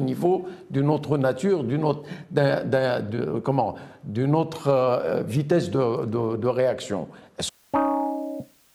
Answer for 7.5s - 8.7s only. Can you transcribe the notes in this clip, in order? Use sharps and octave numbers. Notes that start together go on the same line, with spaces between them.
C#4 D#4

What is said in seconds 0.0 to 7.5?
niveau, d'une autre nature, d'une autre, comment, d'une autre euh, vitesse de, réaction. Est-ce